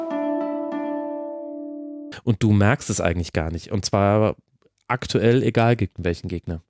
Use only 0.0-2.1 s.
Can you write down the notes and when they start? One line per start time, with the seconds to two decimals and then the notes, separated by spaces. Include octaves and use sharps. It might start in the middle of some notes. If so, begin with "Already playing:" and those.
Already playing: E4
0.10 D4
0.40 E4
0.72 D4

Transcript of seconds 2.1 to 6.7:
Und du merkst es eigentlich gar nicht. Und zwar aktuell egal gegen welchen Gegner.